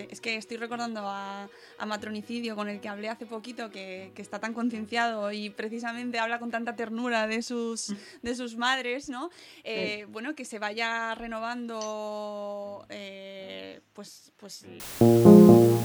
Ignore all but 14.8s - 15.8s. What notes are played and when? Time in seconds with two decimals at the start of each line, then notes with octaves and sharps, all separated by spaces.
15.01 A#2
15.25 F3 G#3
15.49 A#2